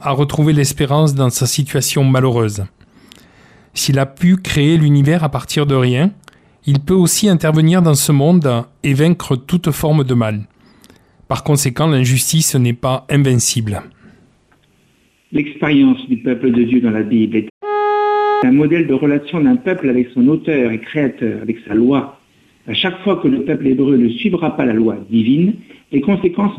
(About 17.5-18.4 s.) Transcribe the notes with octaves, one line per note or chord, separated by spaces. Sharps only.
G#4